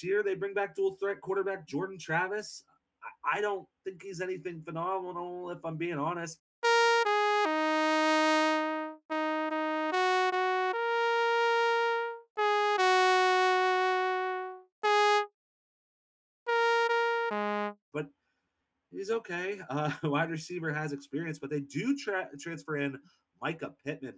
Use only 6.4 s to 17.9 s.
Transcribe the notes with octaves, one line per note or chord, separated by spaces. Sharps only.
A#4
G#4
D#4
D#4
D#4
F#4
F#4
A#4
G#4
F#4
G#4
A#4
A#4
G#3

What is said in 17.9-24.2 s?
but he's okay. Uh, wide receiver has experience, but they do tra- transfer in Mycah Pittman